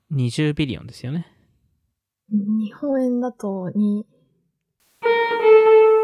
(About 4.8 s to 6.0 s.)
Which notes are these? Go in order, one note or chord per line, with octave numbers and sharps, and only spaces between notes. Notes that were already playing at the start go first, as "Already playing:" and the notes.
A#4
A4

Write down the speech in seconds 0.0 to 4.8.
20ビリオンですよね。日本円だとに、